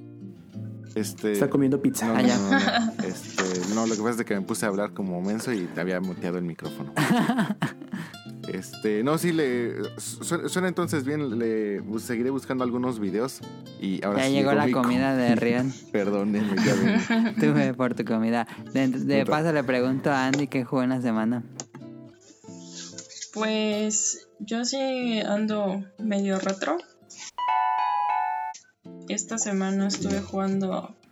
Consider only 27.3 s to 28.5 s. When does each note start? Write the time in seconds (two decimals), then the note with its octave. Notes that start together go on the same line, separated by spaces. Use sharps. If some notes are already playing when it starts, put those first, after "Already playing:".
27.38 B5
27.48 F#5 A5
27.78 G#5 B5
28.09 F#5 A5